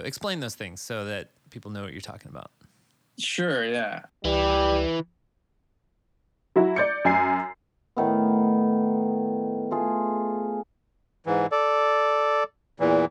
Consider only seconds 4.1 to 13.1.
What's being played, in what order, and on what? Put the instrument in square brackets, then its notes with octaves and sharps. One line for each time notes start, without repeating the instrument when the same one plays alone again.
[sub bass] C#2 [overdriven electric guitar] E3 [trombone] G3
[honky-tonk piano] F#3 E4 F#4
D5 G6 C#7
F#2 G#5 C7
[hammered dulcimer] A2 D#3 B3
A3 F4 G#4
[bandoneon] G#2 E3
A4 D5
E2 A#2 E3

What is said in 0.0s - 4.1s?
Explain those things so that people know what you're talking about. Sure yeah.